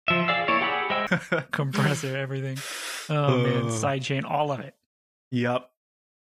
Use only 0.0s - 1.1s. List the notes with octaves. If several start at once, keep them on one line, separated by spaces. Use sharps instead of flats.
F3 E5
G#4 D5 F5 E6
A#3 E4 C#5 D5 E5
G4 G#4 F#5 B5 E6
G#3 C5 E5 G5 E6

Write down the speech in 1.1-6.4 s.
compressor everything. Oh man, Uh. sidechain, all of it. yep.